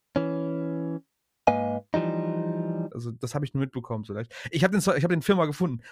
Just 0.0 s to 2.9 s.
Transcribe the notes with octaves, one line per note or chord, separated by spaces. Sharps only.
E3 C#4
G#2 A#3 B4 D#5 F5 G#5
E3 F3 G3 D#4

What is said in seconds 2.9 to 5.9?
Also das habe ich nur mitbekommen so leicht. Ich habe den, ich habe den Film mal gefunden.